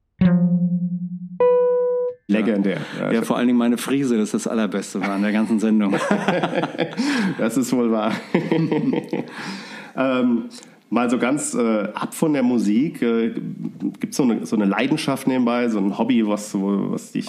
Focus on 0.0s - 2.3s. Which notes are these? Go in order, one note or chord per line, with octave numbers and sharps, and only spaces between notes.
F3 F#3
B4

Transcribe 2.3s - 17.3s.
Legendär. Ja, Ja, ja vor allen Dingen meine Frise, das ist das Allerbeste war an der ganzen Sendung. Das ist wohl wahr. ähm, mal so ganz äh, ab von der Musik, äh, gibt es so eine, so eine Leidenschaft nebenbei, so ein Hobby, was, so- was dich...